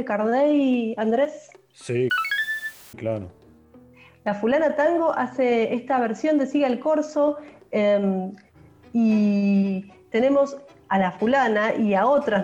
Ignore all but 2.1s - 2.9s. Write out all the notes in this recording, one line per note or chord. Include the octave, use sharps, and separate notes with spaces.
F#6
E6
C#7
G#6
A6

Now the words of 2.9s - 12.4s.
claro. La fulana tango hace esta versión de Siga el Corso em, y tenemos a la fulana y a otras